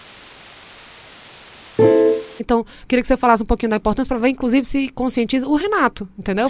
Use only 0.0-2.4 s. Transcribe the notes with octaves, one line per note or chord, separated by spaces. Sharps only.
C4 E4 A4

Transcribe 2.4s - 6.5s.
Então, queria que você falasse um pouquinho da importância para ver, inclusive, se conscientiza o Renato, entendeu?